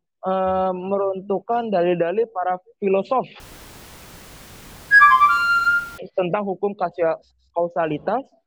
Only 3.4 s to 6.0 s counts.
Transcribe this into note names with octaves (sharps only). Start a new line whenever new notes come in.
G#6
D6
C6
D6
F6